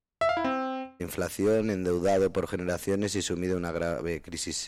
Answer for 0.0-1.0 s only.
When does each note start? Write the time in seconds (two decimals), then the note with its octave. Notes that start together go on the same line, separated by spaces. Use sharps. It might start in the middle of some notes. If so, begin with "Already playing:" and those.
0.21 E5
0.29 F5
0.37 E4
0.44 C4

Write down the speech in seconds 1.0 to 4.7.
inflación, endeudado por generaciones y sumido en una grave crisis